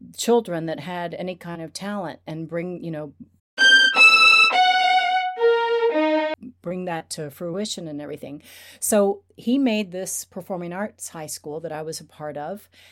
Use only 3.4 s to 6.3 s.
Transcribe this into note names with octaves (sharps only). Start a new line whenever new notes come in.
G6
E6
F#5
A#4
D#4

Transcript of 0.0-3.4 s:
children that had any kind of talent and bring you know